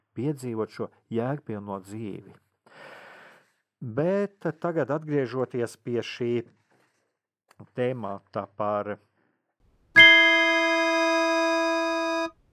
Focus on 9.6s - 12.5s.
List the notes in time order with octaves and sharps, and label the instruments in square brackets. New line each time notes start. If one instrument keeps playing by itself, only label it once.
[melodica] E4 D#6 [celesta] G#6 C7 G7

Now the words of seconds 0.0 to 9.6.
piedzīvot šo jēgpilno dzīvi. Bet tagad atgriežoties pie šī tēmāta par,